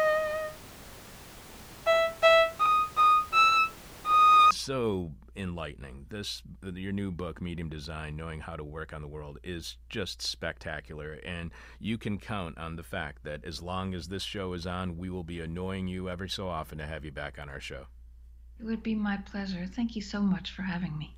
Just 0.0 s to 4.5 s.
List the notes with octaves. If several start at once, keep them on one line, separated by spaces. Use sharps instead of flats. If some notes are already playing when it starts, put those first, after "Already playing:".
Already playing: D#5
E5
E5
D#6
D#6
E6
D#6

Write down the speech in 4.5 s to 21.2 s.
so enlightening. This your new book, Medium Design: Knowing How to Work on the World, is just spectacular, and you can count on the fact that as long as this show is on, we will be annoying you every so often to have you back on our show. It would be my pleasure. Thank you so much for having me.